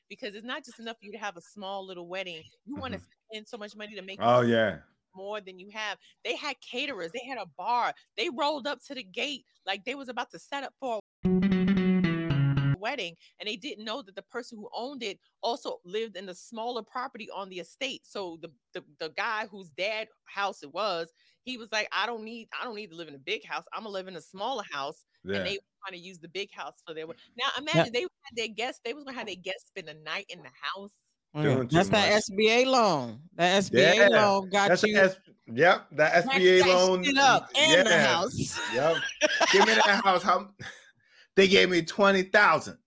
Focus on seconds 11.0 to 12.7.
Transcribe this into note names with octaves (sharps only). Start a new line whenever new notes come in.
F#3
G3
F#3
G3
F#3
E3
C#3
C#3